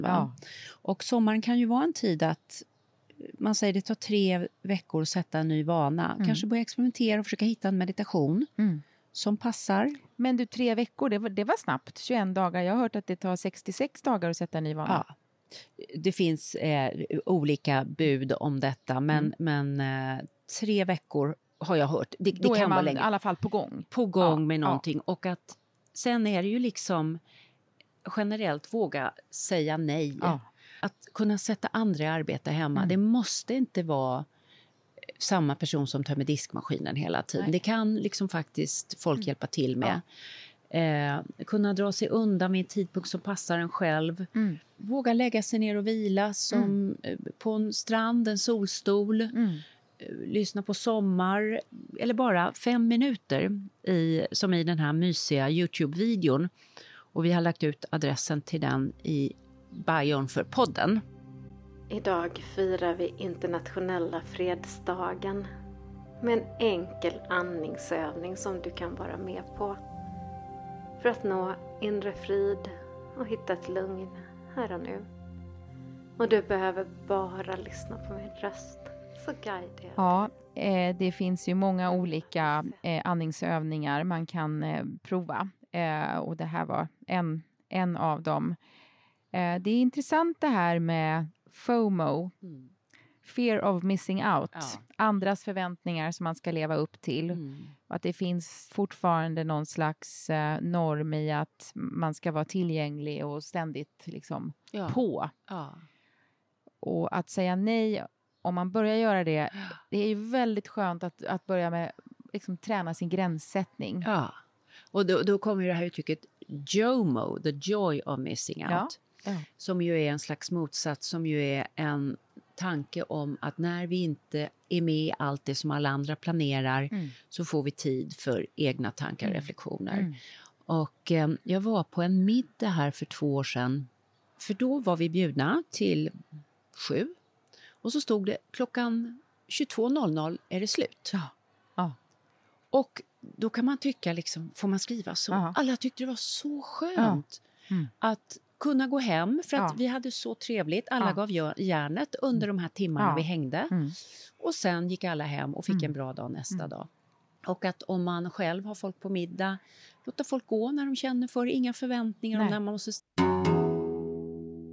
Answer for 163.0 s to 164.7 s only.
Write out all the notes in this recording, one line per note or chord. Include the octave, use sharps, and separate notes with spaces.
F#2
E2